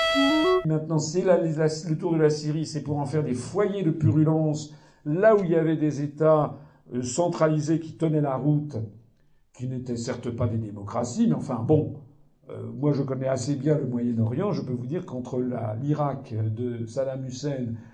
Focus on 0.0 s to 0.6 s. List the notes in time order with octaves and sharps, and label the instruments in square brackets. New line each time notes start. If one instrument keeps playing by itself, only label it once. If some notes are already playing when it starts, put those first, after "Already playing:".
Already playing: [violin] E5
[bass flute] C#4
D#4
F#4